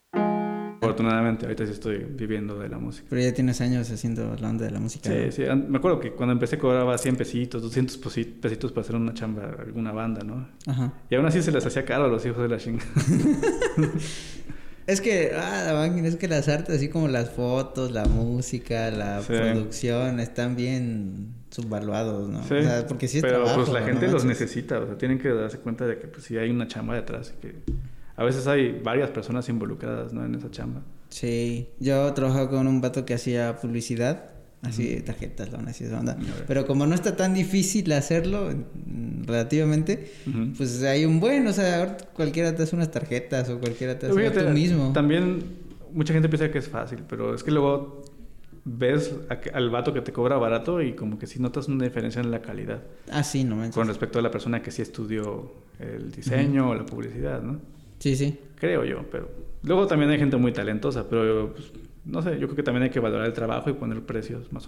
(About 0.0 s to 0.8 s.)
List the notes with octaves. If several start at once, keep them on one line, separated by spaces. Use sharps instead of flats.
F3 G#3